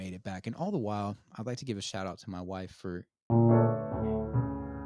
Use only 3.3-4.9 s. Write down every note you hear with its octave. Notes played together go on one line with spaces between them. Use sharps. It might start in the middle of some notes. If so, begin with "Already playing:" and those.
Already playing: A#2 D3
A3 D4 A4 C#5
D2 A2
C#3